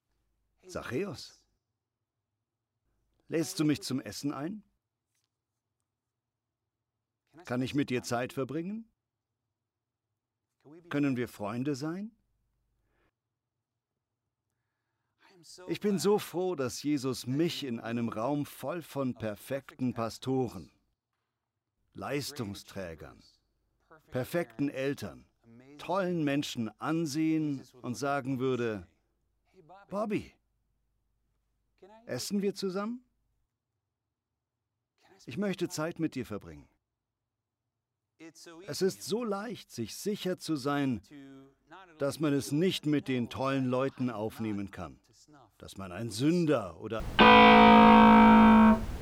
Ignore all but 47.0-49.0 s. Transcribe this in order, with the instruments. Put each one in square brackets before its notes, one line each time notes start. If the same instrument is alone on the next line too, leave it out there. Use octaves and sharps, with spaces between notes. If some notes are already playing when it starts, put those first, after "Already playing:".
[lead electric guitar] A3 B4